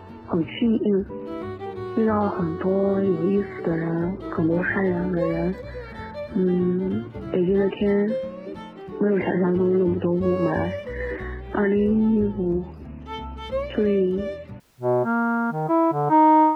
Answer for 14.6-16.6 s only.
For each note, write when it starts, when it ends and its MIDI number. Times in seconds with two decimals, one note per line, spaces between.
14.80 15.00 47
15.04 15.49 58
15.52 15.66 51
15.69 15.92 64
15.93 16.09 50
16.10 16.53 63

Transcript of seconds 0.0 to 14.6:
很幸运遇到了很多有意思的人，很多善良的人。嗯，北京的天没有想象中那么多雾霾。二零一五最